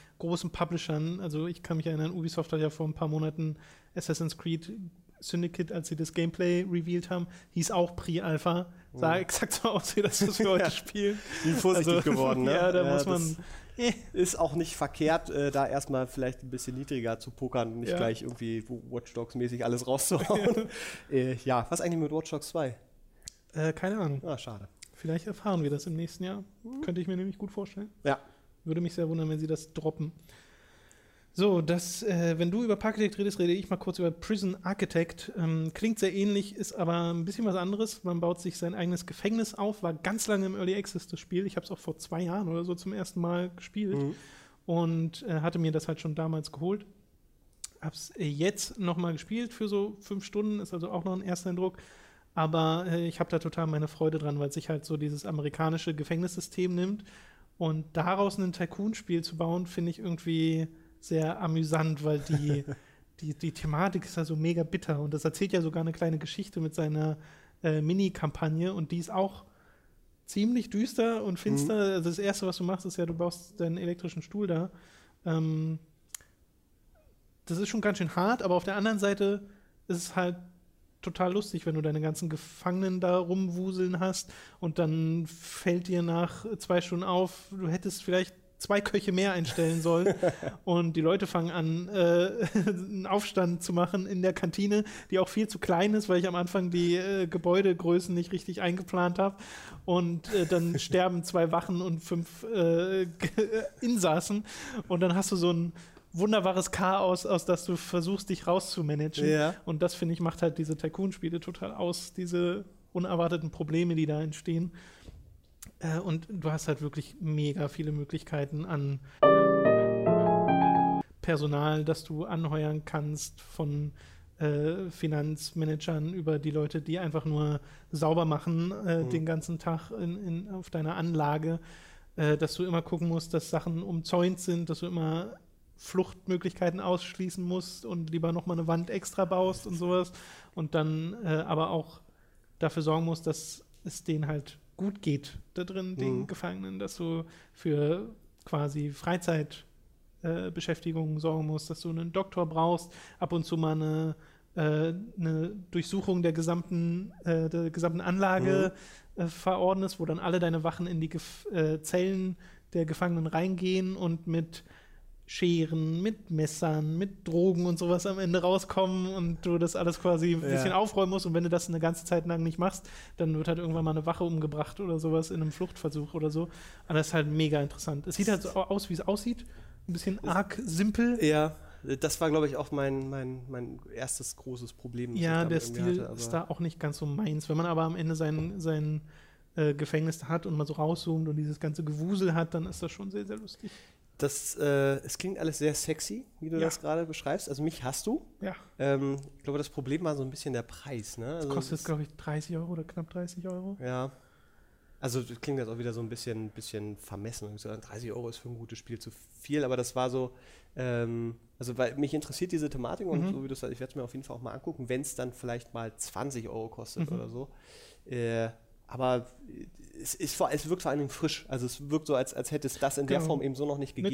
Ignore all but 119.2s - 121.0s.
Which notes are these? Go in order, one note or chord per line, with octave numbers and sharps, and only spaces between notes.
C#3 E3 G3 D5
A#2 G3 D#5
A2 F3 G#3 E5
G#5
C#3 F3 G#3 G5
G#5
G#5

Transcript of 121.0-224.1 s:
Personal, das du anheuern kannst von äh, Finanzmanagern über die Leute, die einfach nur sauber machen äh, mhm. den ganzen Tag in, in, auf deiner Anlage, äh, dass du immer gucken musst, dass Sachen umzäunt sind, dass du immer Fluchtmöglichkeiten ausschließen musst und lieber nochmal eine Wand extra baust und sowas. Und dann äh, aber auch dafür sorgen musst, dass es denen halt gut geht da drin, den Mhm. Gefangenen, dass du für quasi Freizeitbeschäftigung sorgen musst, dass du einen Doktor brauchst, ab und zu mal eine, äh, eine Durchsuchung der gesamten, äh, der gesamten Anlage äh, verordnest, wo dann alle deine Wachen in die Gef äh, Zellen der Gefangenen reingehen und mit Scheren, mit Messern, mit Drogen und sowas am Ende rauskommen und du das alles quasi ein Ja. bisschen aufräumen musst. Und wenn du das eine ganze Zeit lang nicht machst, dann wird halt irgendwann mal eine Wache umgebracht oder sowas in einem Fluchtversuch oder so. Aber das ist halt mega interessant. Es sieht halt so aus, wie es aussieht. Ein bisschen arg simpel. Ja, das war, glaube ich, auch mein, mein, mein erstes großes Problem. Ja, der Stil hatte, ist da auch nicht ganz so meins. Wenn man aber am Ende sein, sein äh, Gefängnis hat und mal so rauszoomt und dieses ganze Gewusel hat, dann ist das schon sehr, sehr lustig. Das, äh, es klingt alles sehr sexy, wie du Ja. das gerade beschreibst. Also mich hast du. Ja, Ähm, ich glaube, das Problem war so ein bisschen der Preis. Ne? Also, kostet, es- glaube ich, 30 Euro oder knapp 30 Euro. Ja. Also das klingt jetzt auch wieder so ein bisschen, bisschen vermessen. Ich sage, 30 Euro ist für ein gutes Spiel zu viel, aber das war so, ähm, also weil mich interessiert diese Thematik und Mhm. so wie du sagst, ich werde es mir auf jeden Fall auch mal angucken, wenn es dann vielleicht mal 20 Euro kostet Mhm. oder so. Äh, aber es, ist vor, es wirkt vor allen Dingen frisch. Also es wirkt so, als, als hätte es das in der Genau. Form eben so noch nicht gegeben.